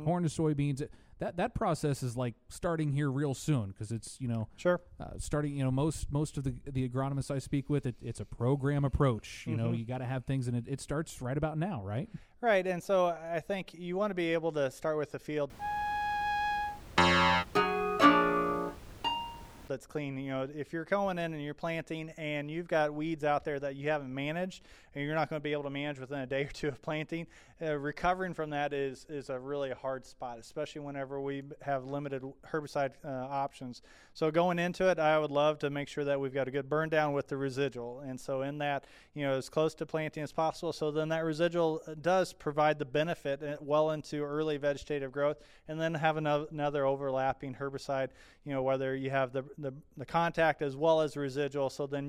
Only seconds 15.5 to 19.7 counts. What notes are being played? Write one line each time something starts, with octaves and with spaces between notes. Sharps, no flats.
G#5
F2 C#5
F#3 G#4
F3 A#3 D4 G#4 C#5 E5
A#5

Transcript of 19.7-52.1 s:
that's clean. You know, if you're going in and you're planting and you've got weeds out there that you haven't managed, and you're not going to be able to manage within a day or two of planting, uh, recovering from that is is a really hard spot, especially whenever we have limited herbicide uh, options. So going into it, I would love to make sure that we've got a good burn down with the residual, and so in that, you know, as close to planting as possible. So then that residual uh, does provide the benefit uh, well into early vegetative growth, and then have another, another overlapping herbicide. You know, whether you have the the, the contact as well as residual, so then